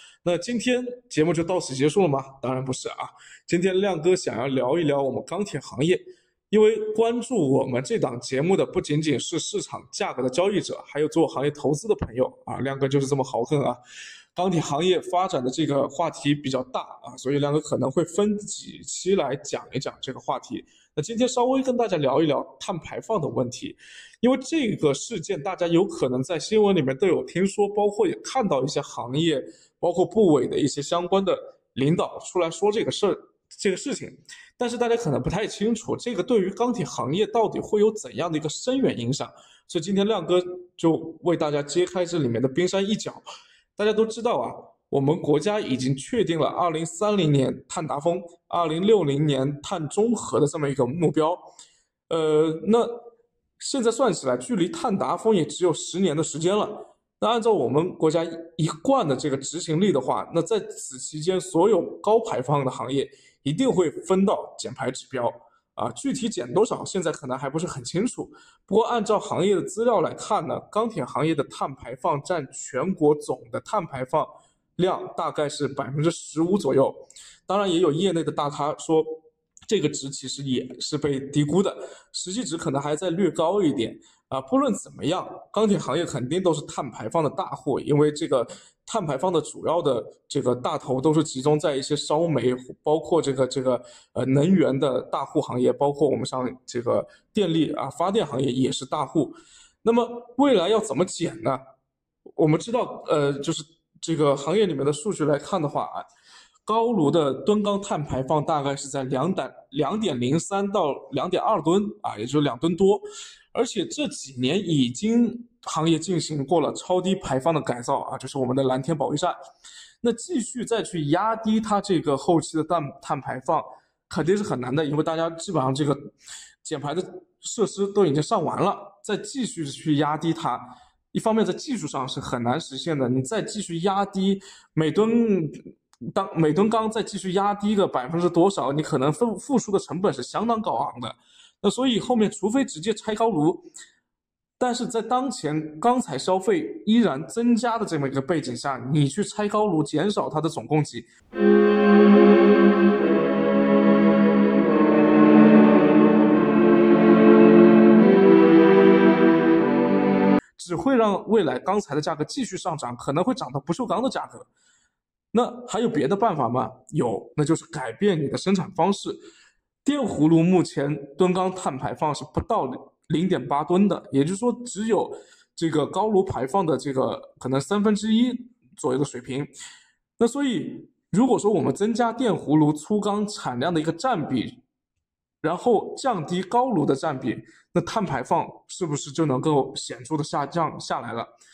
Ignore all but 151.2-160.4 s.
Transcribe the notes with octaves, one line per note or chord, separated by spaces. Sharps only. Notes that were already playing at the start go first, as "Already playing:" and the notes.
G#3 C4 F4 G#4 C#5
E3 G#3 C#4
D#3 F#3 A3 D4 F#4
D3 F3 A3 C#4
E3 G3 B3 E4 G4
D3 G3 B3 D4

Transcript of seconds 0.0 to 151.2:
那今天节目就到此结束了吗？当然不是啊，今天亮哥想要聊一聊我们钢铁行业，因为关注我们这档节目的不仅仅是市场价格的交易者，还有做行业投资的朋友啊。亮哥就是这么豪横啊，钢铁行业发展的这个话题比较大啊，所以亮哥可能会分几期来讲一讲这个话题。那今天稍微跟大家聊一聊碳排放的问题，因为这个事件大家有可能在新闻里面都有听说，包括也看到一些行业。包括部委的一些相关的领导出来说这个事儿、这个事情，但是大家可能不太清楚，这个对于钢铁行业到底会有怎样的一个深远影响。所以今天亮哥就为大家揭开这里面的冰山一角。大家都知道啊，我们国家已经确定了二零三零年碳达峰、二零六零年碳中和的这么一个目标。呃，那现在算起来，距离碳达峰也只有十年的时间了。那按照我们国家一贯的这个执行力的话，那在此期间，所有高排放的行业一定会分到减排指标啊。具体减多少，现在可能还不是很清楚。不过按照行业的资料来看呢，钢铁行业的碳排放占全国总的碳排放量大概是百分之十五左右。当然，也有业内的大咖说。这个值其实也是被低估的，实际值可能还在略高一点啊。不论怎么样，钢铁行业肯定都是碳排放的大户，因为这个碳排放的主要的这个大头都是集中在一些烧煤，包括这个这个呃能源的大户行业，包括我们像这个电力啊发电行业也是大户。那么未来要怎么减呢？我们知道，呃，就是这个行业里面的数据来看的话啊。高炉的吨钢碳排放大概是在两点两点零三到两点二吨啊，也就是两吨多。而且这几年已经行业进行过了超低排放的改造啊，就是我们的蓝天保卫战。那继续再去压低它这个后期的碳碳排放，肯定是很难的，因为大家基本上这个减排的设施都已经上完了，再继续去压低它，一方面在技术上是很难实现的。你再继续压低每吨。当每吨钢再继续压低个百分之多少，你可能付付出的成本是相当高昂的。那所以后面除非直接拆高炉，但是在当前钢材消费依然增加的这么一个背景下，你去拆高炉减少它的总供给，